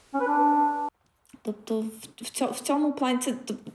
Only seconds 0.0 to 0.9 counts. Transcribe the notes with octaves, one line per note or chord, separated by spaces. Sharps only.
C#4
B4
D4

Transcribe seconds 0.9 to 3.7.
Тобто, в цьому плані це